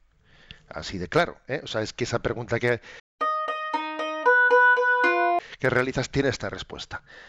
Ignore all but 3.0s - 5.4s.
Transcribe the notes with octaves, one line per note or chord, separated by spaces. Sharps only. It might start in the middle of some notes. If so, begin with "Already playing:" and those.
D#5
D#5
D#4
D#5
B4
B4
B4
F4